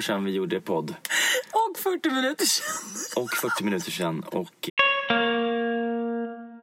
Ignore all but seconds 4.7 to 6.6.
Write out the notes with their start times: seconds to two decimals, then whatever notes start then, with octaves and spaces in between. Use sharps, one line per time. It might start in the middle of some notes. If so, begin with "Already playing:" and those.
4.79 C#5
5.10 A#3